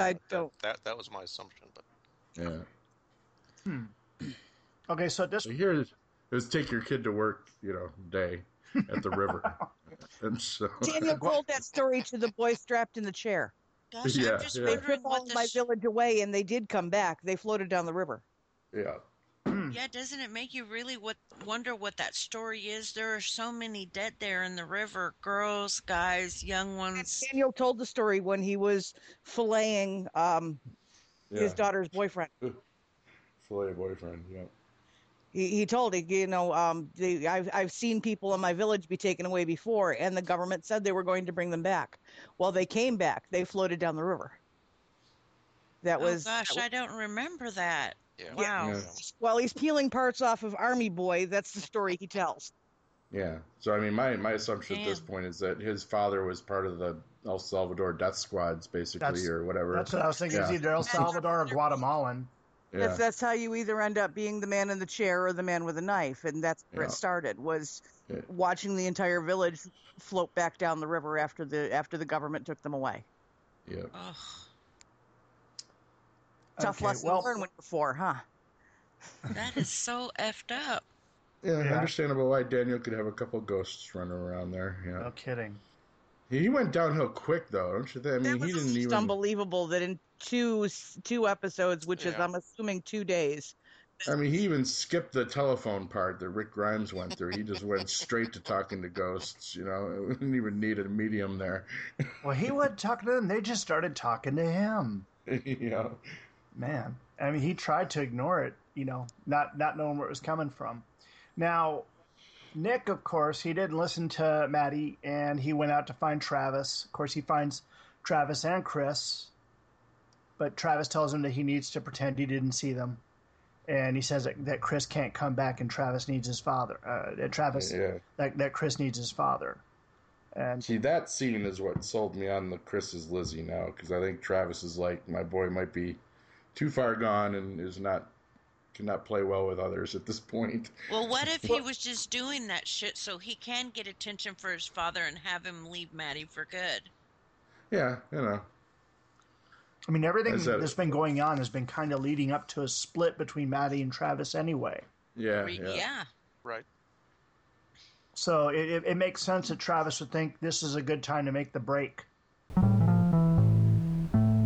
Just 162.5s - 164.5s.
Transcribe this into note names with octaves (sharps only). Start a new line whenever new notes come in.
F#3
A2 G3
E3
F3
E3
A2
A2 A3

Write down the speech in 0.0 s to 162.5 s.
I don't. That that was my assumption, but Yeah. Hmm. Okay, so at this So here it was take your kid to work, you know, day at the river. and so Daniel told that story to the boy strapped in the chair. Gosh, Yeah, I'm just yeah. They wondering took what all my village away, and they did come back. They floated down the river. Yeah. Yeah, doesn't it make you really what wonder what that story is? There are so many dead there in the river, girls, guys, young ones. Daniel told the story when he was filleting um, his daughter's boyfriend. Fillet boyfriend, yeah. He, he told it, you know, um, the, I've, I've seen people in my village be taken away before, and the government said they were going to bring them back. Well, they came back. They floated down the river. That was oh gosh, that I don't remember that. Yeah. Wow. Yeah. Well, he's peeling parts off of Army Boy. That's the story he tells. Yeah. So I mean, my my assumption at this point is that his father was part of the El Salvador death squads, basically, That's- or whatever. that's what I was thinking. It's Yeah. either El Salvador or Guatemalan. Yeah. That's that's how you either end up being the man in the chair or the man with a knife, and that's where Yeah. it started. Was Yeah. watching the entire village float back down the river after the after the government took them away. yeah. Ugh. Tough Okay, lesson well- to learn when you're four, huh? That is so effed up. Yeah, Yeah. understandable why Daniel could have a couple ghosts running around there. Yeah, No kidding. he went downhill quick though, don't you think? I mean, That he didn't just even. unbelievable that in two two episodes, which is I'm assuming two days, I mean, he even skipped the telephone part that Rick Grimes went through. He just went straight to talking to ghosts. You know, didn't even need a medium there. Well, he wasn't talking to them. They just started talking to him. you know, Man, I mean, he tried to ignore it. You know, not not knowing where it was coming from. Now, Nick, of course, he didn't listen to Maddie, and he went out to find Travis. Of course, he finds Travis and Chris, but Travis tells him that he needs to pretend he didn't see them, and he says that, that Chris can't come back, and Travis needs his father. Uh, that Travis, Yeah. that that Chris needs his father, and see that scene is what sold me on the Chris is Lizzie now because I think Travis is like my boy might be too far gone and is not cannot play well with others at this point. Well, what if he was just doing that shit so he can get attention for his father and have him leave Maddie for good? Yeah, you know. I mean, everything that- that's been going on has been kind of leading up to a split between Maddie and Travis anyway. Yeah, Re- yeah. yeah. right. So it, it, it makes sense that Travis would think this is a good time to make the break.